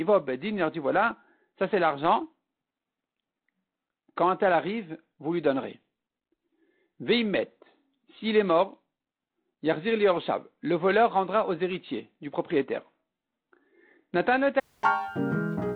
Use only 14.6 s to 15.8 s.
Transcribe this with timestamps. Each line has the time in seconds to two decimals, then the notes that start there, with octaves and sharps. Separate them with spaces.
14.83 G5 A5 A#5 C#6 F6 G6
15.15 C#3 G3 A#3
15.31 E3 G#3
15.57 B1 G#4